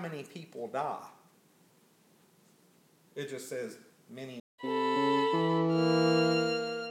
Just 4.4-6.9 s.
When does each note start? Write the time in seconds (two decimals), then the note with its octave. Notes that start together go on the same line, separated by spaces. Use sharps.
4.63 C3 A4 B5
4.96 C#3
5.33 E3
5.74 A#3 F6